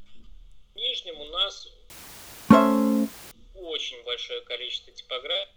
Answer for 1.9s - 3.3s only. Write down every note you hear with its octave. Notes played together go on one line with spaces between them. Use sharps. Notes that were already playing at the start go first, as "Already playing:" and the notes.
A3 C#4 C5 E5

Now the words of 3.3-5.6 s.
очень большое количество типографий,